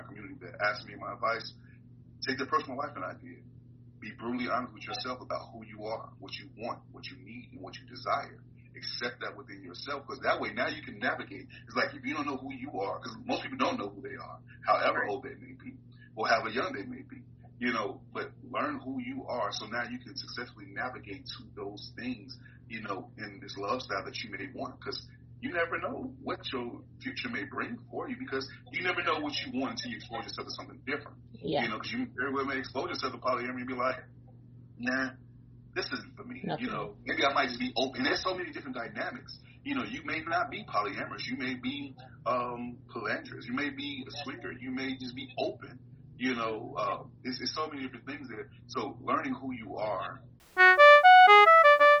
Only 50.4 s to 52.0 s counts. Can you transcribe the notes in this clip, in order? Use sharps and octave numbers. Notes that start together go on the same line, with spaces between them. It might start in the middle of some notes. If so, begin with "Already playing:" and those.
F#4
D5
F#5
G#4
E5
D5
D5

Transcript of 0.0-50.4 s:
community that asks me my advice, take the approach my wife and I did. Be brutally honest with yourself about who you are, what you want, what you need, and what you desire. Accept that within yourself, because that way now you can navigate. It's like if you don't know who you are, because most people don't know who they are, however old they may be or however young they may be, you know, but learn who you are so now you can successfully navigate to those things, you know, in this love style that you may want because you never know what your future may bring for you because you never know what you want until you expose yourself to something different. Yeah. You know, because you very well may expose yourself to polyamory and be like, nah, this isn't for me. Nothing. You know, maybe I might just be open. There's so many different dynamics. You know, you may not be polyamorous. You may be um, polyandrous. You may be a swinger. You may just be open. You know, uh, it's, it's so many different things there. So learning who you are,